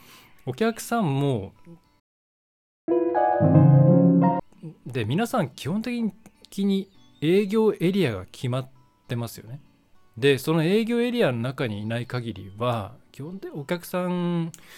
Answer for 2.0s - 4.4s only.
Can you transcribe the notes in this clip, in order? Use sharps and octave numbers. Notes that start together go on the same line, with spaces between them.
E4 F4 B4
D5 D#5 F#5 G#5
G#2 D#3 C4
C#3 E3 D#4 C5
F3 F#3 C#4 D#4
C5 F5 A#5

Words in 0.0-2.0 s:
お客さんも